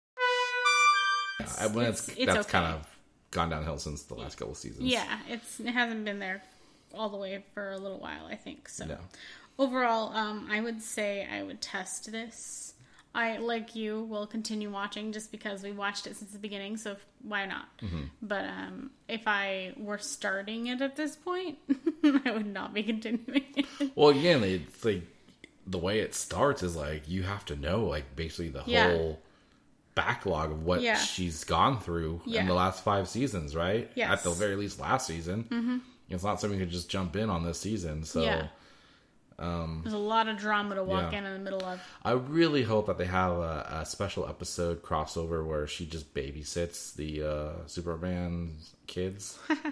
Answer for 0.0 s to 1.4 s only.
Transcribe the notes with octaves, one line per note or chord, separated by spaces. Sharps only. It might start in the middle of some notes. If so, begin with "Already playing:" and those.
B4
D6
G6